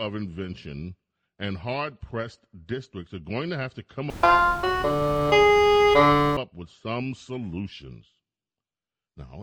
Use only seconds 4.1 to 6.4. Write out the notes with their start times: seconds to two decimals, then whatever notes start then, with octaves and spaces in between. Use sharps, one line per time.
4.23 F4
4.63 F#4
4.84 D3
5.32 G#4
5.95 D3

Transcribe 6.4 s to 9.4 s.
up with some solutions. Now,